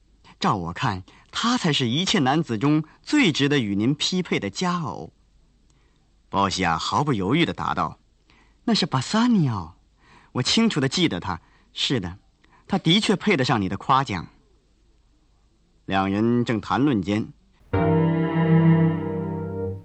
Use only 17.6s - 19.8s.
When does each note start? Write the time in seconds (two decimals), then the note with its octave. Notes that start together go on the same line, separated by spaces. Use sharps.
17.73 G2 E3 A#4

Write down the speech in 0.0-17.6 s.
照我看，他才是一切男子中最值得与您匹配的佳偶。”波西亚毫不犹豫的答道：“那是巴萨尼奥，我清楚的记得他。是的，他的确配得上你的夸奖。”两人正谈论间。